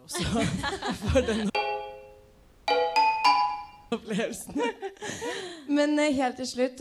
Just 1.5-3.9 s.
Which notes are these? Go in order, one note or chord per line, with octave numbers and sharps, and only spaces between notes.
G#4 C5 E5 G#5
B4 E5 G#5
A5
G#5 B5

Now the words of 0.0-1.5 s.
også for den